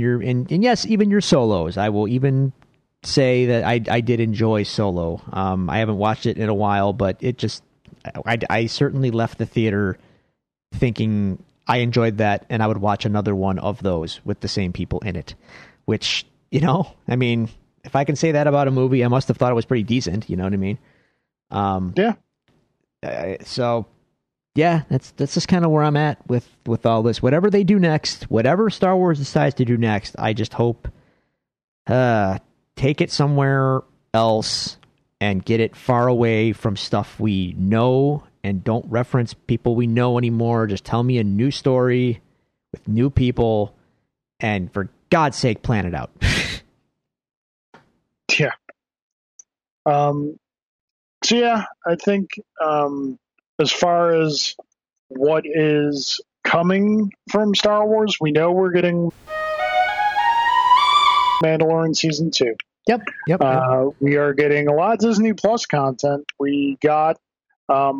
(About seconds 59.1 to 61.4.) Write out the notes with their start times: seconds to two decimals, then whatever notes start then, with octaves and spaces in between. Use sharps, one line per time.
59.29 D#5
59.59 F#5
59.88 G#5
60.18 A#5
60.48 B5
60.78 D6
61.08 B5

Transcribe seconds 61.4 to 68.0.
Mandalorian season two. Yep, yep. Uh, we are getting a lot of Disney Plus content. We got um,